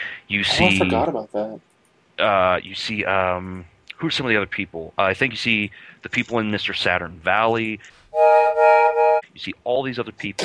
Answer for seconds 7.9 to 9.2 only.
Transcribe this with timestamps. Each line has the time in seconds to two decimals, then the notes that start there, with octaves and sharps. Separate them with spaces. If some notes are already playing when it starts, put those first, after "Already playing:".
8.14 A#4 D#5 G#5
8.54 A#4 D#5 G#5
8.94 A#4 D#5 G#5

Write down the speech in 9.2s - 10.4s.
You see all these other people.